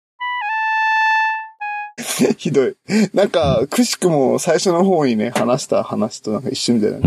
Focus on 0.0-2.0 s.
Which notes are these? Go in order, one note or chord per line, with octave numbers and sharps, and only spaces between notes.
B5
G#5
A5
G#5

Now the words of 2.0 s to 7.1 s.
ひどい。なんか、くしくも最初の方にね、話した話となんか一緒みたいなう。